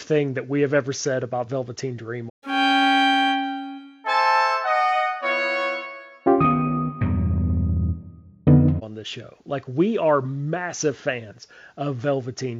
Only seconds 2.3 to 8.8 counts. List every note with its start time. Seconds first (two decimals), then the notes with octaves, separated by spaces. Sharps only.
2.46 C#4 G5
4.05 A4 C5 E5 G#5 A5
4.63 D#5 F#5
5.22 B3 E4 F4 C#5
6.26 C#4 F4 G4
6.41 D#3 B3 D#6
7.01 E2 G2 B2
8.47 F2 D3 B3 D#4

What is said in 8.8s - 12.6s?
on this show. Like we are massive fans of Velveteen